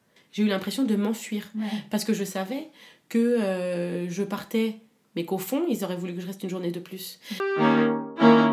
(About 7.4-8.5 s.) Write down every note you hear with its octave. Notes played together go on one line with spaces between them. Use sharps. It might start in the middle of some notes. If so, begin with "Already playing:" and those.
Already playing: G4
D#3 A#3 C#4
D#3 A#3 C#4 E4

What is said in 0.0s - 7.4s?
J'ai eu l'impression de m'enfuir Ouais. parce que je savais que euh, je partais, mais qu'au fond, ils auraient voulu que je reste une journée de plus.